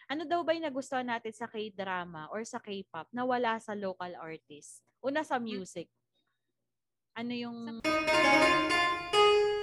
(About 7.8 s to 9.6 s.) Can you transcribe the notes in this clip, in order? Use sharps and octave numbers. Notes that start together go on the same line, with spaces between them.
D#4
D#4
F4
C#4
D#4
F4
F4
G#4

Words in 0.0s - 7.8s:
Ano daw ba yung nagustuhan natin sa K-drama or sa K-pop na wala sa local artist? Una sa music. Ano yung